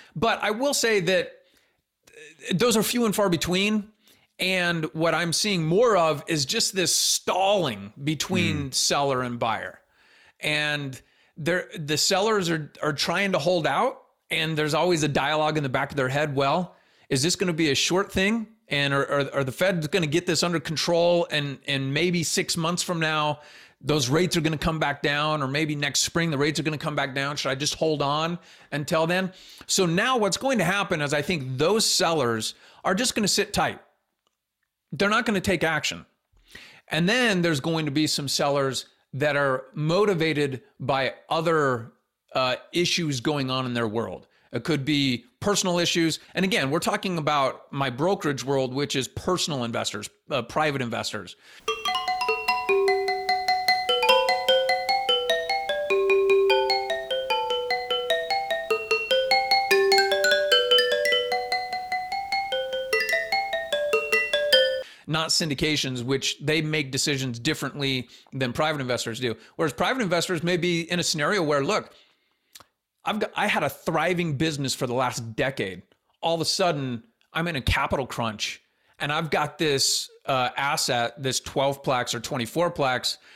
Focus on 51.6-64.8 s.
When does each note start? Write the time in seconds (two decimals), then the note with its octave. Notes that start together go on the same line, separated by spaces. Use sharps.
51.68 A4 D6
51.85 F#5 D6
51.95 C6
52.08 F#5
52.21 B5
52.28 A4
52.48 F#5 B5
52.69 G4
52.88 F#5
53.08 F#5
53.29 F#5
53.48 F#5
53.68 F#5
53.89 B4
54.03 A5
54.09 C5 B5
54.29 F#5
54.48 C5
54.69 F#5
54.89 G5
55.09 B4
55.30 E5
55.50 G5
55.69 D5
55.90 G4
56.10 G4
56.30 G4
56.50 C5 A5
56.70 G5
56.90 E5
57.11 C5
57.30 B4 A5
57.50 B4
57.71 F#5
57.91 B4
58.10 E5
58.30 G5
58.51 E5
58.70 A4
58.91 A4
59.11 C5
59.31 G5
59.51 G5
59.71 G4 A6
59.92 G5
59.98 G6
60.12 D5
60.24 F#6
60.31 D5
60.52 B4 G6
60.71 B4
60.78 A6
60.92 D5
61.05 B6
61.12 B4
61.32 F#5
61.52 F#5
61.73 F#5
61.92 F#5
62.12 G5
62.32 G5
62.52 C5
62.73 C5
62.93 A4 B6
63.00 A6
63.09 E5 B6
63.32 G5
63.53 E5
63.73 D5
63.93 A4
64.12 A4 B6
64.33 D5
64.53 C5 A6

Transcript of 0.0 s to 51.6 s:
But I will say that those are few and far between. And what I'm seeing more of is just this stalling between mm. seller and buyer. And the sellers are, are trying to hold out. And there's always a dialogue in the back of their head. Well, is this going to be a short thing? And are, are, are the Fed going to get this under control? And, and maybe six months from now, those rates are going to come back down, or maybe next spring the rates are going to come back down. Should I just hold on until then? So now what's going to happen is I think those sellers are just going to sit tight. They're not going to take action. And then there's going to be some sellers that are motivated by other uh, issues going on in their world. It could be personal issues. And again, we're talking about my brokerage world, which is personal investors, uh, private investors